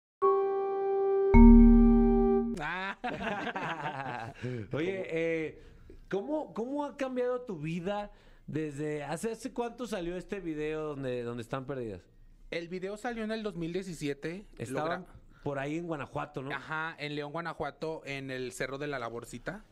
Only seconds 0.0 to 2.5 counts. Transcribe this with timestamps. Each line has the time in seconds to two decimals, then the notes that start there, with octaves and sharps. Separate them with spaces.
0.22 G4 C#6
1.34 D1 A#3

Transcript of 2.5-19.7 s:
Ah. Oye, eh, ¿cómo, ¿cómo ha cambiado tu vida desde hace, hace cuánto salió este video donde, donde están perdidas? El video salió en el 2017. Lo Estaban gra- por ahí en Guanajuato, ¿no? Ajá, en León, Guanajuato, en el Cerro de la Laborcita.